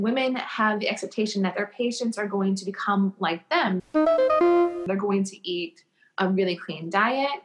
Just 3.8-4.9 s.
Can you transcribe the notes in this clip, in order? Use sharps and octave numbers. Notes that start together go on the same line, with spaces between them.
D#4
E5
C5
D#5
F4